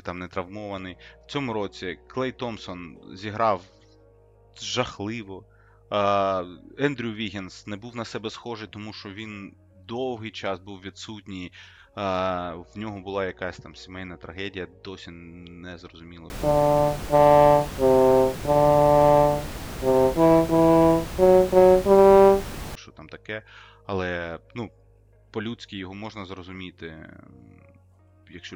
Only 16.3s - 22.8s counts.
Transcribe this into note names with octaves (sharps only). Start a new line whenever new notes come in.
D3
D3
C3
D3
C3
E3
E3
F#3
F#3
G3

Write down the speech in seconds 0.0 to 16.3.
там не травмований. В цьому році Клей Томпсон зіграв жахливо. Ендрю Вігінс не був на себе схожий, тому що він довгий час був відсутній. В нього була якась там сімейна трагедія, досі не зрозуміло,